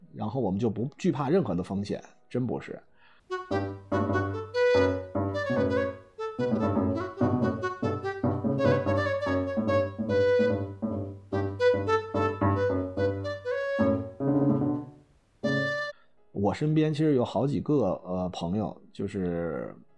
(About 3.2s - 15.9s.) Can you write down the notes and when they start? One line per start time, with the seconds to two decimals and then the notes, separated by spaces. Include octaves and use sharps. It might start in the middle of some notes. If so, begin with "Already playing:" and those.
3.30 F#4
3.51 G2 G4
3.92 G2 F#4
4.00 A2
4.09 G2 F#4
4.33 A4
4.54 B4
4.74 F#2
5.15 G2
5.34 D5
5.45 B2 C#5
5.56 F#2 A2 B4
5.69 B4
5.77 C#5
6.18 A4
6.38 B2 B4
6.51 A2 G4
6.59 A4
6.62 G2
6.75 F#2 A2
6.94 E4
7.00 F#4
7.16 G4
7.21 G2 B2 F#4
7.32 B2
7.41 F#2 A2 F#4
7.62 F#4
7.82 G2 B2 A4
8.03 G4
8.23 G2 B2
8.44 A2 C#3
8.57 C#3 C#5
8.64 G2 B2 B4
8.72 C#5
8.85 G2 C#5
8.96 D5
9.06 C#5
9.21 D5
9.26 F#2 C#5
9.46 C#5
9.57 A2
9.67 G2 C#5
9.99 A2
10.08 G2 B4
10.39 A2
10.50 G2
10.82 A2
10.91 G2
11.32 G2 G4
11.59 B4
11.73 G2
11.87 A4
12.14 G2 A4
12.41 G2
12.55 B4
12.69 F#2
12.97 G2 B4
13.24 D5
13.45 B4
13.51 C#5
13.79 F#2 A2
14.20 C#3
14.27 D3
14.34 C#3
14.41 D3
14.49 A2 C#3
14.61 B2 D3
15.43 A2 C#3 D5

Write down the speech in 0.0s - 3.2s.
然后我们就不惧怕任何的风险，真不是。